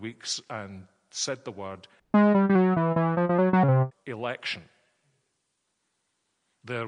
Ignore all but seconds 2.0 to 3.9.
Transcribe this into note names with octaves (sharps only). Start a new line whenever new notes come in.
G#3
G3
G3
F#3
E3
E3
F3
F3
F#3
F#3
C#3
C3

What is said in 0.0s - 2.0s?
weeks and said the word